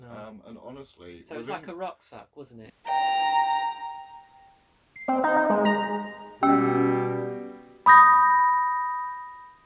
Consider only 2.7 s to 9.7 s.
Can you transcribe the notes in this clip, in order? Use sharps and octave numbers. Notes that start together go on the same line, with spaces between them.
G5 A#5
C7
C4
D#4
D#4
G#3
A#5
B2 G3 C#4 G4 G5 E6
B5 D#6 G6 A#6